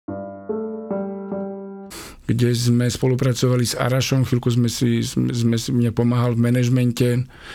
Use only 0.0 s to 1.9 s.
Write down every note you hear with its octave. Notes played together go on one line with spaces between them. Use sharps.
G2
A3
G3
G3